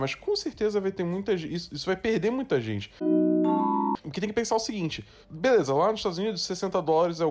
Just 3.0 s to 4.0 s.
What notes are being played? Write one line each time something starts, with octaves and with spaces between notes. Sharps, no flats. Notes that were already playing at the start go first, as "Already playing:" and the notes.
Already playing: F#3 B3 D#4 F#4 D#5
G#3 C#4 F4 A5
B5
A#5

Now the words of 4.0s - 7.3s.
Porque tem que pensar o seguinte: beleza, lá nos Estados Unidos 60 dólares é o